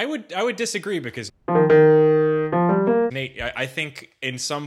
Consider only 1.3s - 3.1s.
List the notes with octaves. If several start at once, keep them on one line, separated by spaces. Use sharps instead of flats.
F3
D#3
D#3
F3
G3
A#3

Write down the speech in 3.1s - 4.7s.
Nate, I, I think in some